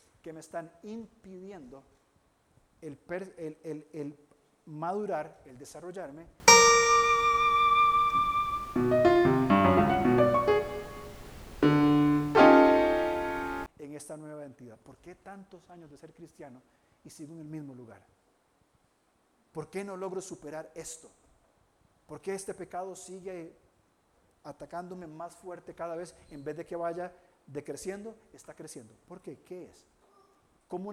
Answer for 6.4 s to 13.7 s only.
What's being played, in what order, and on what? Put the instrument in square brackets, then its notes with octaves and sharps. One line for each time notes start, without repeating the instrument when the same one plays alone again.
[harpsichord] A#4 [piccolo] D6
[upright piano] B2
D#5
F4
C3
G2
F#2
C#2
F#5
B2
D5
C#6
G#4
[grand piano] D3
C#4 D#4 F4 G4 A4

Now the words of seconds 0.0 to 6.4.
que me están impidiendo el, madurar, el desarrollarme